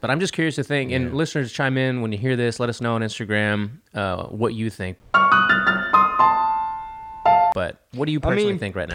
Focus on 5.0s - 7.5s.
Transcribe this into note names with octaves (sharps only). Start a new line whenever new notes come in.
C#6 F6
D#6 F#6
F6 A6
F6 A6
C6 D#6
A5 C6
F5 A5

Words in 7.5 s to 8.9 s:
But what do you personally I mean, think right now?